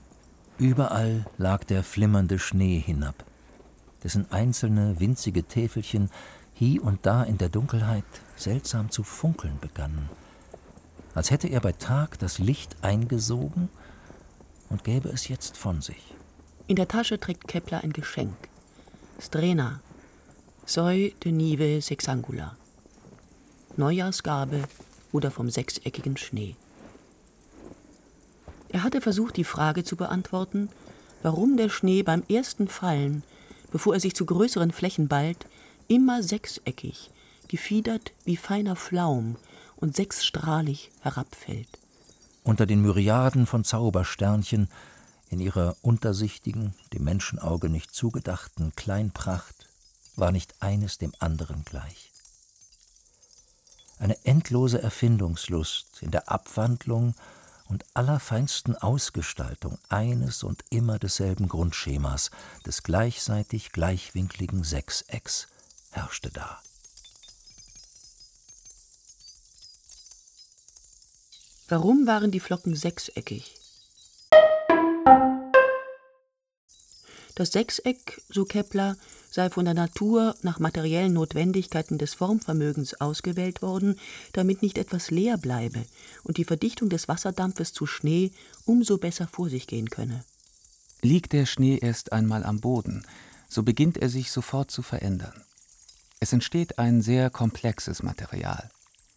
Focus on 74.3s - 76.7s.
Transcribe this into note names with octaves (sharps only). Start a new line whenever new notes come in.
D#5
E4
C4
C5